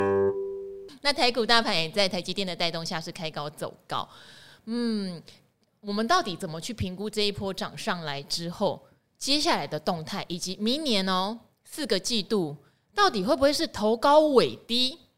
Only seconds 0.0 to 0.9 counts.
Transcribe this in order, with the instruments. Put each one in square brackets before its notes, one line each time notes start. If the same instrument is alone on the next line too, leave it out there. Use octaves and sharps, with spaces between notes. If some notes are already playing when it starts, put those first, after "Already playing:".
Already playing: [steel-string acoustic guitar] G2